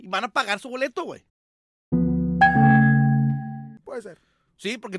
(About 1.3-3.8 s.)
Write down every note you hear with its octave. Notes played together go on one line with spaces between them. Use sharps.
D2 F3 B3
G5 G#6
C#3 A3